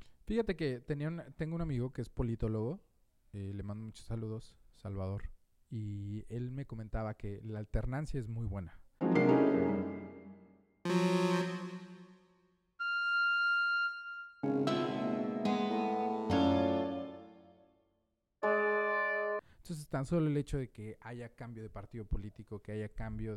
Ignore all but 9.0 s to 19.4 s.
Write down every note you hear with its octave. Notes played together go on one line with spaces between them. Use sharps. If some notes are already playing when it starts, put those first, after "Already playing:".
D#3 F3 F#3 G#3 C4
C3 F#3 G#3 A#3 D4 C7
A3 C#4 D#4 E4 G4 G#4
F#2 A#3
G3
F3 F#3
F6
G#1 C#3 G#4
B2 G#3 F4 E5
A#3
G#3 B3
A2
F#2 C#4 F4 A4 D5
G#3 D5